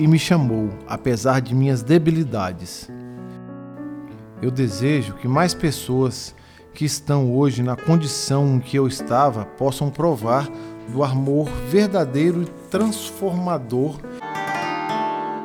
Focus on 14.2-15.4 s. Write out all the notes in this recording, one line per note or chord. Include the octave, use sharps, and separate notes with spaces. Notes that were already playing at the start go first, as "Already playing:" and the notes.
Already playing: D#3 G3 A#3 D4 A4
G4
G4
F4
D#4
A3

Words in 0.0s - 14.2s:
me chamou, apesar de minhas debilidades. Eu desejo que mais pessoas que estão hoje na condição em que eu estava possam provar do amor verdadeiro e transformador